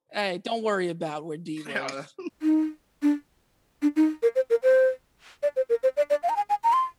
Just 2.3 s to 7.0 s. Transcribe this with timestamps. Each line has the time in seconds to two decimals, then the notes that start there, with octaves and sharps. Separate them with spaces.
2.42 D#4
3.02 D4
3.82 D4
3.96 D#4
4.23 A#4
4.35 C5
4.50 A#4
4.63 C5
5.43 D5
5.56 C5
5.70 A#4
5.83 C5
5.97 D5
6.10 D5
6.23 F5
6.29 A#5
6.36 G#5
6.50 G#5
6.64 A#5
6.73 C6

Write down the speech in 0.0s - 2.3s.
Hey, don't worry about where D was.